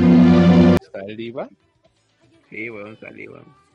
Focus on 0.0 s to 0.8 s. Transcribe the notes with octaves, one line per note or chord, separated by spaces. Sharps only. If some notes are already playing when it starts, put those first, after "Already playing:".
Already playing: F#2 F3 B3 F4
D5